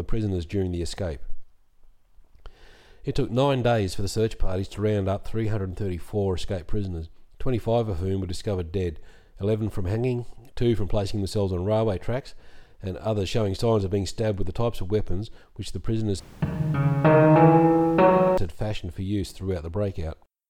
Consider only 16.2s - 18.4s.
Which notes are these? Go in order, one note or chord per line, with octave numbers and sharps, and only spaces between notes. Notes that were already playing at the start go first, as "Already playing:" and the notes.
D#3
C#3
D#3
E3
F#3